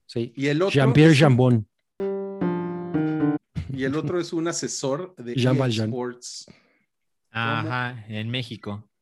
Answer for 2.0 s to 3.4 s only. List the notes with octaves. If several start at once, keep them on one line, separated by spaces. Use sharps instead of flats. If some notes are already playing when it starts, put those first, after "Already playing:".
Already playing: G3
F3
D#3
D3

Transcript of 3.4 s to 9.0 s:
y el otro es un asesor de Jean Valjean. Sports. Ajá, en México.